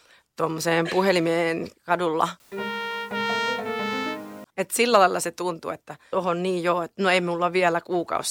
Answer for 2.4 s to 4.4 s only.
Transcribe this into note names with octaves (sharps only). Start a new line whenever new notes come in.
G3
G#3 A#4
G#3 A#4
A3
B3
A3
A#3 A4
G#3
C4
D#4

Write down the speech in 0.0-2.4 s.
tuommoiseen puhelimeen kadulla.